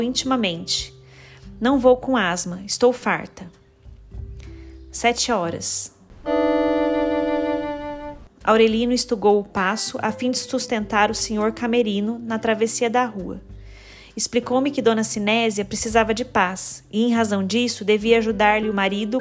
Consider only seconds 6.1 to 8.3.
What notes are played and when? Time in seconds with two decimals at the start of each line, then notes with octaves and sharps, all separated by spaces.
6.26 D4 D#4 B4 E5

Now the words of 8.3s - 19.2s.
Aurelino estugou o passo a fim de sustentar o senhor Camerino na travessia da rua. Explicou-me que Dona Sinésia precisava de paz e, em razão disso, devia ajudar-lhe o marido